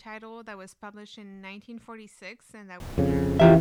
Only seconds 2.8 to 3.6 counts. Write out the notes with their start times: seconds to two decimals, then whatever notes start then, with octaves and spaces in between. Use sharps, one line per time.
2.98 F2 C#3
3.40 E3 F4 G4 E5